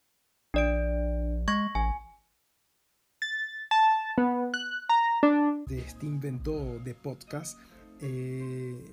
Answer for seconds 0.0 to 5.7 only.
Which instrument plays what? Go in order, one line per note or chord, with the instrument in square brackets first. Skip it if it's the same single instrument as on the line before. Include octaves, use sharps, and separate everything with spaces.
[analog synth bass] A#1 [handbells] D4 D5 D7
[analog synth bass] G#3 [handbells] C#6 G#6 A#6
[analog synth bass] A1 [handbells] G#5
[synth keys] A6
A5
B3
F#6
A#5
D4